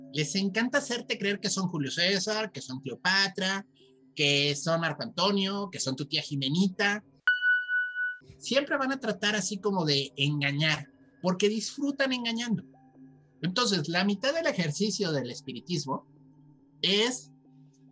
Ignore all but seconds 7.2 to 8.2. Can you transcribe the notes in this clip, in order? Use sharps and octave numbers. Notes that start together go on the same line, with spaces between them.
F#6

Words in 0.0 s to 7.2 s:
les encanta hacerte creer que son Julio César, que son Cleopatra, que son Marco Antonio, que son tu tía Jimenita.